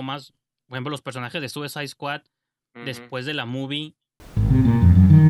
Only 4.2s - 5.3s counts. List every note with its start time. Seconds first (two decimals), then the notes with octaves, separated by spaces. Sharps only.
4.37 G#1
4.50 C3
4.65 A#2
4.82 F2
4.95 F#2
5.10 D#3